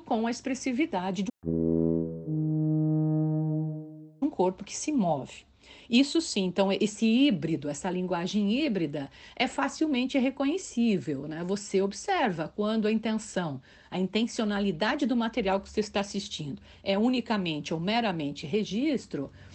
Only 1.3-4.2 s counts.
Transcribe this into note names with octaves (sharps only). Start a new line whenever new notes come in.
E2
D#3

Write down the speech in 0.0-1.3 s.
com a expressividade de